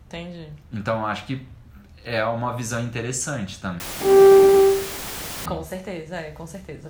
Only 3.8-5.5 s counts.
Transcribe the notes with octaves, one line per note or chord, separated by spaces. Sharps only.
G4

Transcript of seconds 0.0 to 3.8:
Entendi. Então eu acho que é uma visão interessante também.